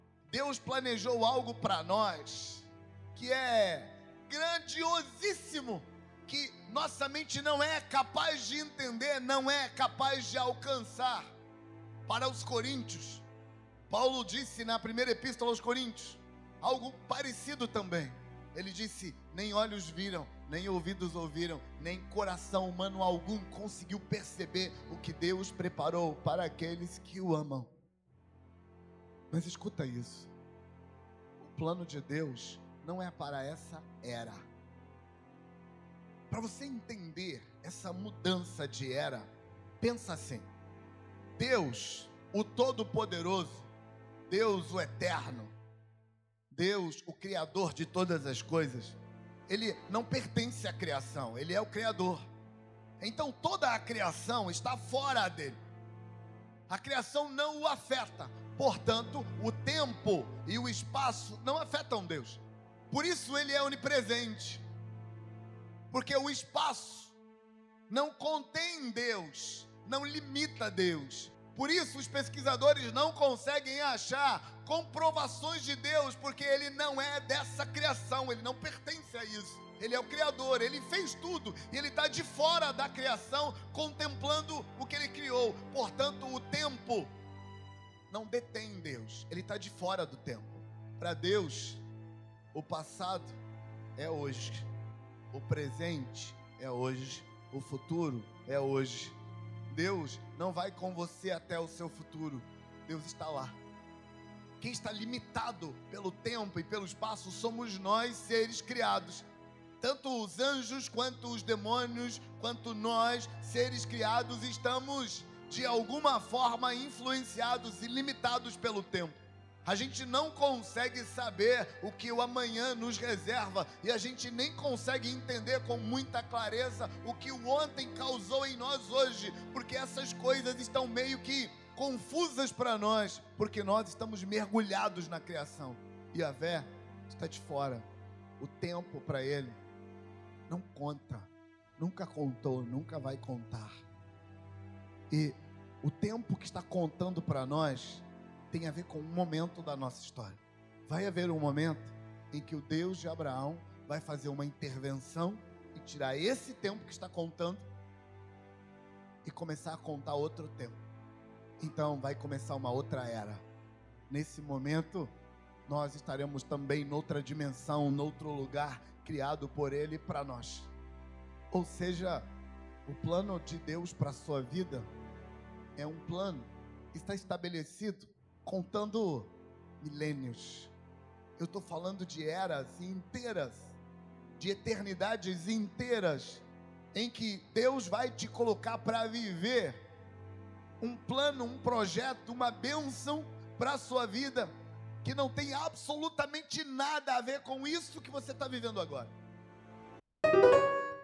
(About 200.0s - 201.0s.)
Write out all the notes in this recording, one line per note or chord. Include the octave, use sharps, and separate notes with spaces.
D#5
G4
B4
C#5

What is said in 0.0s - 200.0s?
Deus planejou algo para nós que é grandiosíssimo, que nossa mente não é capaz de entender, não é capaz de alcançar. Para os coríntios, Paulo disse na primeira epístola aos coríntios algo parecido também. Ele disse: Nem olhos viram, nem ouvidos ouviram, nem coração humano algum conseguiu perceber o que Deus preparou para aqueles que o amam. Mas escuta isso: o plano de Deus não é para essa era. Para você entender essa mudança de era, pensa assim: Deus, o Todo-Poderoso, Deus, o Eterno, Deus, o Criador de todas as coisas, ele não pertence à criação, ele é o Criador. Então toda a criação está fora dele. A criação não o afeta, portanto, o tempo e o espaço não afetam Deus. Por isso ele é onipresente, porque o espaço não contém Deus, não limita Deus. Por isso, os pesquisadores não conseguem achar comprovações de Deus, porque ele não é dessa criação, ele não pertence a isso. Ele é o Criador, ele fez tudo e ele está de fora da criação, contemplando o que ele criou. Portanto, o tempo não detém Deus, ele está de fora do tempo. Para Deus, o passado é hoje, o presente é hoje, o futuro é hoje. Deus não vai com você até o seu futuro. Deus está lá. Quem está limitado pelo tempo e pelo espaço somos nós, seres criados. Tanto os anjos, quanto os demônios, quanto nós, seres criados, estamos de alguma forma influenciados e limitados pelo tempo. A gente não consegue saber o que o amanhã nos reserva e a gente nem consegue entender com muita clareza o que o ontem causou em nós hoje, porque essas coisas estão meio que confusas para nós, porque nós estamos mergulhados na criação e a Vé está de fora. O tempo para ele não conta, nunca contou, nunca vai contar. E o tempo que está contando para nós tem a ver com um momento da nossa história. Vai haver um momento em que o Deus de Abraão vai fazer uma intervenção e tirar esse tempo que está contando e começar a contar outro tempo. Então vai começar uma outra era. Nesse momento, nós estaremos também noutra dimensão, noutro lugar criado por Ele para nós. Ou seja, o plano de Deus para a sua vida é um plano que está estabelecido contando milênios. Eu estou falando de eras inteiras, de eternidades inteiras, em que Deus vai te colocar para viver um plano, um projeto, uma bênção para a sua vida, que não tem absolutamente nada a ver com isso que você está vivendo agora.